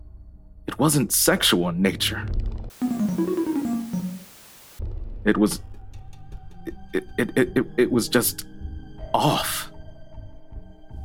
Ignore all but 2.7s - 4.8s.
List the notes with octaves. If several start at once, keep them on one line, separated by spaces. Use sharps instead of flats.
B3
A#3
G#3
F#3
E4
F#4
E4
D#4
C#4
A#3
F#3